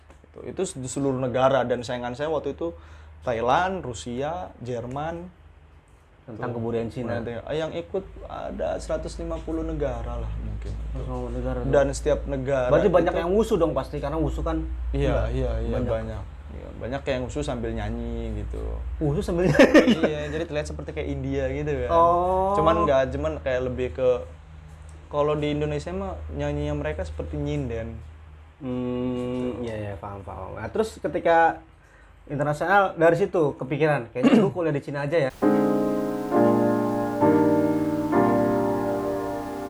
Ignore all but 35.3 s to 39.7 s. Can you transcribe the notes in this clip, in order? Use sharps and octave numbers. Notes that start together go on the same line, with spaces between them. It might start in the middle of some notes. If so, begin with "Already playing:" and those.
D3 G#3 C4 D#4
A#2 G#3 D4 F4
G2 D#3 A#3 D4
C2 A#2 G3 D4 F4